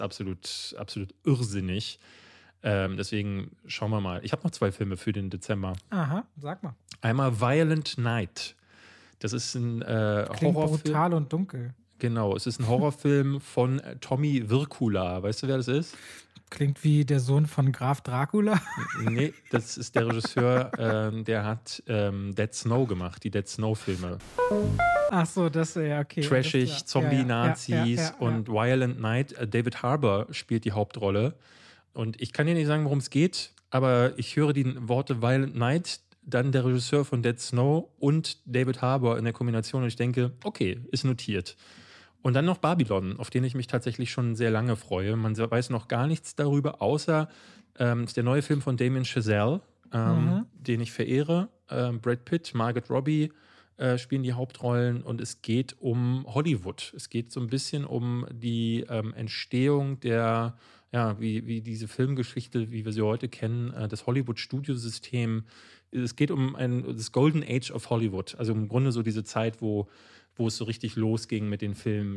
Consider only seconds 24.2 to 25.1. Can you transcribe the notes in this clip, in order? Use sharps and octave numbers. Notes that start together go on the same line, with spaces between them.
B4
G#3
G#1
F5
D5